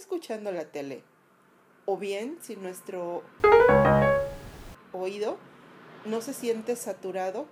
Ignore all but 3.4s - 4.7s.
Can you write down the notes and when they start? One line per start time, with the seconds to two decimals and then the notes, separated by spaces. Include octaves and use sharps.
3.44 G#4
3.52 A#4
3.60 B4
3.68 C#2 C#5
3.85 C#2 D#5
4.02 C#5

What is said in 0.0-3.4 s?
escuchando la tele. O bien si nuestro